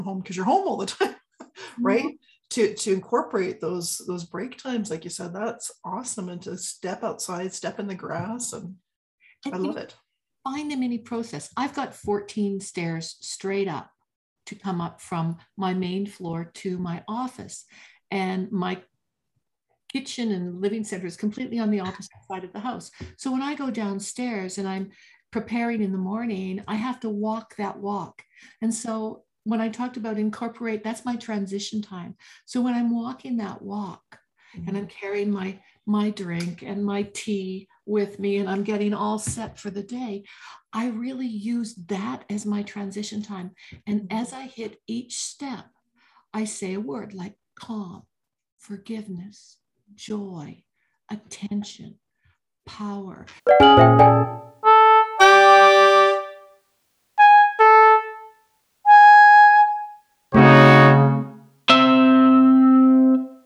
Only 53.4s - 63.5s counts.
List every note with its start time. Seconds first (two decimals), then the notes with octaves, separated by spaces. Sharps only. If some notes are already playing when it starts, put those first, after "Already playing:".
53.47 B4 D5 F#5
53.60 C#4 G#4 G#5 F6 F#7
53.77 A#2 C5 E5 G5
53.99 A4 D5 G5 G#5
54.65 A4
55.20 G4 D5 G5
57.19 G#5
57.60 A4
58.86 G#5
60.34 C#3 A3 C4 D#4 F#4 C#5
61.70 C4 E5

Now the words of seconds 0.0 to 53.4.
home because you're home all the time, right? Mm-hmm. To, to incorporate those those break times, like you said, that's awesome. And to step outside, step in the grass, and I love it find them any process. I've got 14 stairs straight up to come up from my main floor to my office. And my kitchen and living center is completely on the opposite side of the house. So when I go downstairs and I'm preparing in the morning, I have to walk that walk. And so when I talked about incorporate, that's my transition time. So when I'm walking that walk mm-hmm. and I'm carrying my my drink and my tea with me and I'm getting all set for the day, I really use that as my transition time. And as I hit each step, I say a word like calm, forgiveness, joy, attention, power.